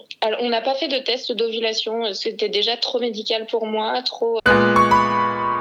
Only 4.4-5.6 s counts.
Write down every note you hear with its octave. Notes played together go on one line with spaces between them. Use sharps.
A#2 G#3 B3 F#6
C#6
B5